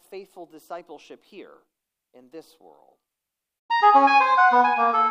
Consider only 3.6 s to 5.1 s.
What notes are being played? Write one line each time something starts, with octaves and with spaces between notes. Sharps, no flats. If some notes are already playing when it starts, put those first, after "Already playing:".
A#5
G#4
C#4
G#5
C5
F#5
B3
G#5
A#3
A4